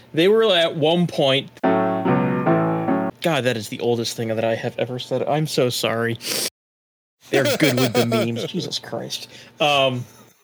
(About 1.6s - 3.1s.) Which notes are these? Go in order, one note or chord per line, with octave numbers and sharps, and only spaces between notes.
A2 F#3 A3 C#4
C#2 B2 F#3
A1 A2 E3
A2 F#3 C#4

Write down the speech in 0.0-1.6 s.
They were at one point.